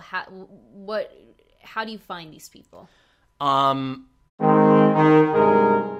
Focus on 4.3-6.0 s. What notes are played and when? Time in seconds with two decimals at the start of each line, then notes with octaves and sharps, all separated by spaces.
4.41 D#3 G#3 C4
4.94 D#3
5.33 G2 C3 G#3 D#4 G#4 A#4